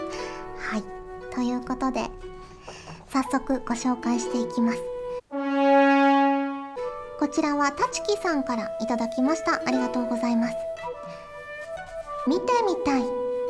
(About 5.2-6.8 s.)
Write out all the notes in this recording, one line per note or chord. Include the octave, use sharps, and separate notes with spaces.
C#4